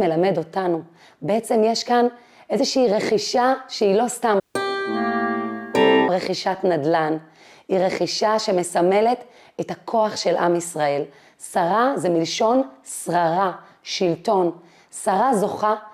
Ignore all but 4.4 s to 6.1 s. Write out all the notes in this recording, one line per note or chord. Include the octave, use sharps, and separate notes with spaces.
G4
A2 A#3
C2 G3 C4 A4 A#5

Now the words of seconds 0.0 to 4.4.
מלמד אותנו? בעצם יש כאן איזושהי רכישה שהיא לא סתם